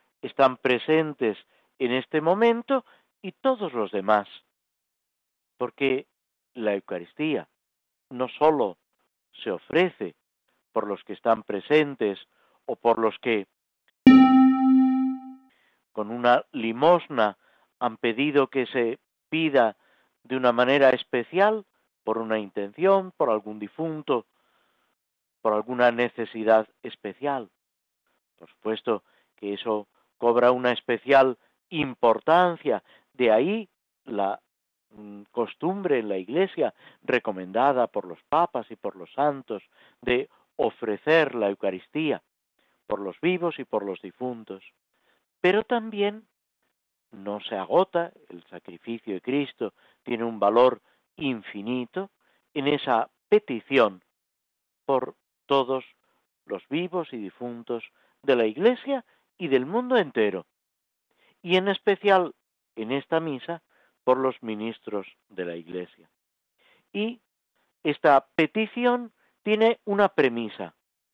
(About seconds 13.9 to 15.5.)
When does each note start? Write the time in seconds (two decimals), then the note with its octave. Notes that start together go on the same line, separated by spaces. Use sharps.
14.07 C4